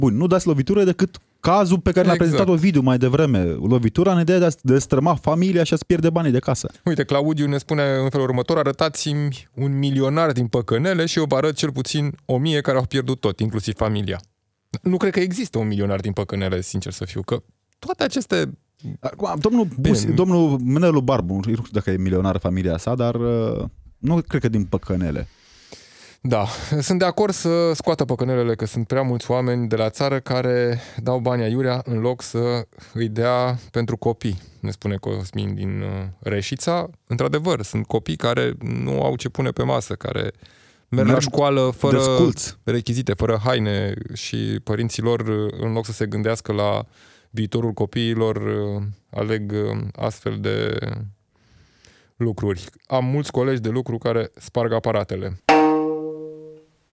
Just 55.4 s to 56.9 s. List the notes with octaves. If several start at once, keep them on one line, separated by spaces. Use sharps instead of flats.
D#3